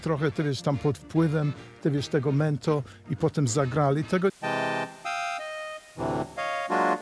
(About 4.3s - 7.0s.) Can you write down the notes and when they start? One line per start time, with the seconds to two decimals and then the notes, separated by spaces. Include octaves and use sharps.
4.43 C3 E3 G#3 D#5 G5 A5
5.05 F5 G5 D#6 E6
5.39 D#5
5.97 D2 A2 C3 E3
6.37 C#5 D#5 F5
6.70 F#3 G#3 A#3 D4 F4 F#4